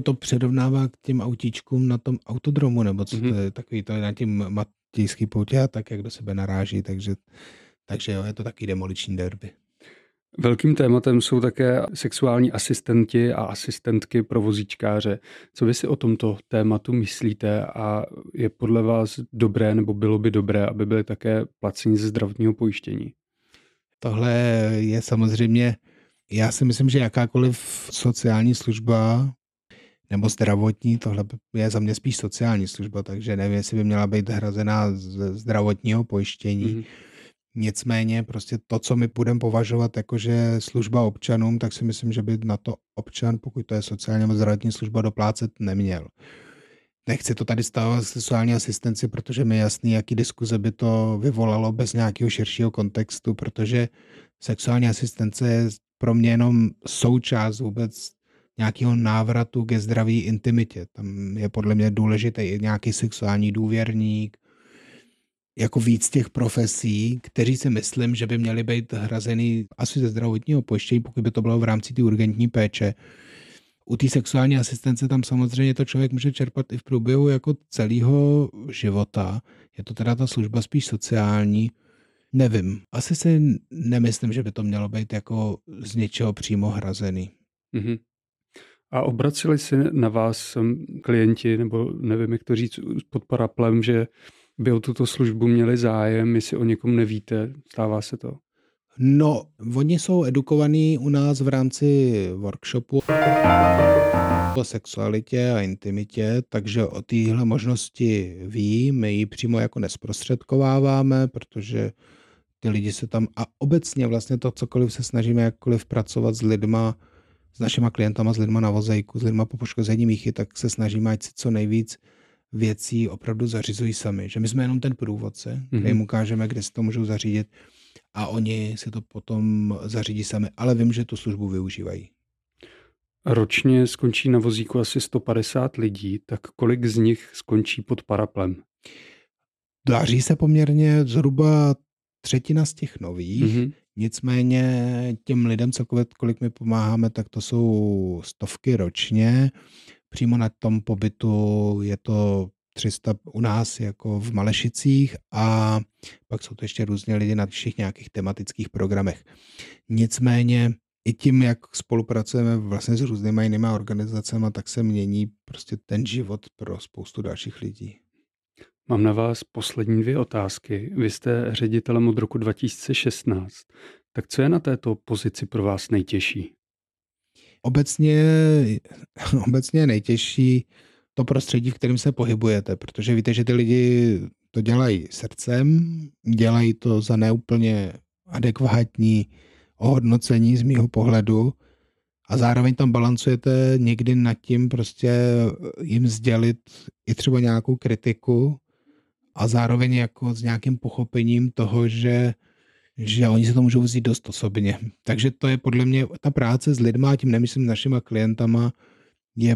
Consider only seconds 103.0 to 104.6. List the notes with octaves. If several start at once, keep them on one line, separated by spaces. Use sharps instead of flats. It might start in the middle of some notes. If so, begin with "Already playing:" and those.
D#3 D#5
D#3 F5
D#5
F2
F5
D#3 D#5
D#3 D5
D#3
F2
F2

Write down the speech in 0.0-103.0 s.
to předovnává k těm autíčkům na tom autodromu, nebo co mm-hmm. to je takový, to je na tím matějský poutě a tak, jak do sebe naráží, takže, takže jo, je to taky demoliční derby. Velkým tématem jsou také sexuální asistenti a asistentky pro vozíčkáře. Co vy si o tomto tématu myslíte a je podle vás dobré nebo bylo by dobré, aby byly také placení ze zdravotního pojištění? Tohle je samozřejmě já si myslím, že jakákoliv sociální služba nebo zdravotní, tohle je za mě spíš sociální služba, takže nevím, jestli by měla být hrazená z zdravotního pojištění. Mm-hmm. Nicméně prostě to, co my budeme považovat jako, že služba občanům, tak si myslím, že by na to občan, pokud to je sociální nebo zdravotní služba, doplácet neměl. Nechci to tady stavovat sexuální asistenci, protože mi je jasný, jaký diskuze by to vyvolalo bez nějakého širšího kontextu, protože sexuální asistence je pro mě jenom součást vůbec nějakého návratu ke zdraví intimitě. Tam je podle mě důležitý i nějaký sexuální důvěrník, jako víc těch profesí, kteří si myslím, že by měly být hrazený asi ze zdravotního pojištění, pokud by to bylo v rámci té urgentní péče. U té sexuální asistence tam samozřejmě to člověk může čerpat i v průběhu jako celého života. Je to teda ta služba spíš sociální, Nevím. Asi si nemyslím, že by to mělo být jako z něčeho přímo hrazený. Mm-hmm. A obraceli se na vás klienti, nebo nevím, jak to říct, pod paraplem, že by o tuto službu měli zájem, jestli o někom nevíte, stává se to? No, oni jsou edukovaní u nás v rámci workshopu